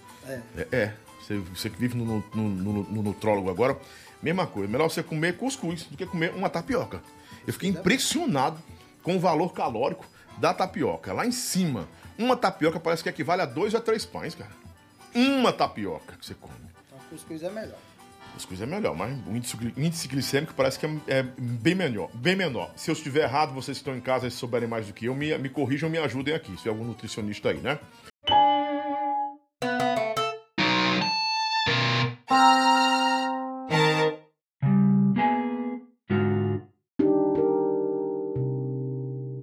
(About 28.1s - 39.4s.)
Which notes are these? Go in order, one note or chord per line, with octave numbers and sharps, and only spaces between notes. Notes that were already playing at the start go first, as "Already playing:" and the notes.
D4 G#5 F#7
B3
B3
A3
A4
F#3 D#4
A5
B2 A#4
C4 A#5 F6
D#3 A#4 A5
C#3 G3
A#3 B3 G#4 G#5
G#2 D3 G#3 F4 F#4
D4 D#4 G4
G4 A#4
C3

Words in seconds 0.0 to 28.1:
É. É, é. Você, você que vive no, no, no, no, nutrólogo agora, mesma coisa. Melhor você comer cuscuz do que comer uma tapioca. Eu fiquei impressionado com o valor calórico da tapioca. Lá em cima, uma tapioca parece que equivale a dois a três pães, cara uma tapioca que você come. Então, cuscuz é melhor. Cuscuz é melhor, mas o índice, índice glicêmico parece que é, é, bem menor, bem menor. Se eu estiver errado, vocês que estão em casa e souberem mais do que eu, me, me corrijam, me ajudem aqui, se é algum nutricionista aí, né?